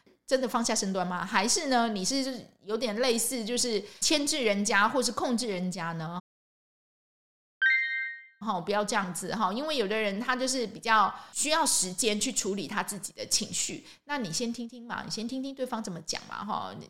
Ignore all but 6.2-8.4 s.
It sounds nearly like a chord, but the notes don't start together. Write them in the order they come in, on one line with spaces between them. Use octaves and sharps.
G6 A#6 C7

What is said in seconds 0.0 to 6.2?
真的放下身段吗？还是呢？你是有点类似，就是牵制人家或是控制人家呢？